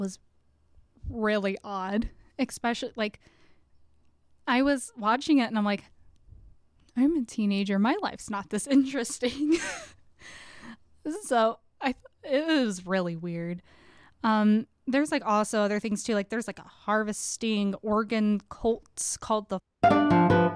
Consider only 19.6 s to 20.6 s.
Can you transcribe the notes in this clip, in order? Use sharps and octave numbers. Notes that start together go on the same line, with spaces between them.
F5
D4 D5
F3
F3 B4